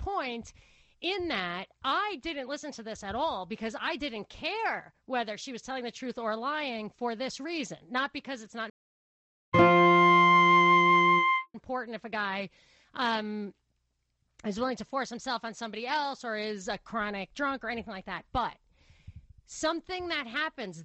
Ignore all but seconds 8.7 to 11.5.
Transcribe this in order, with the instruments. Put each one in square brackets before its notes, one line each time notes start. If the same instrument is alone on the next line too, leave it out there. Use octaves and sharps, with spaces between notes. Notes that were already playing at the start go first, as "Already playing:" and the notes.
[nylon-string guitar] F3 F4 [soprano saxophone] C6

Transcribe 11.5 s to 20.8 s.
important if a guy um, is willing to force himself on somebody else or is a chronic drunk or anything like that. But something that happens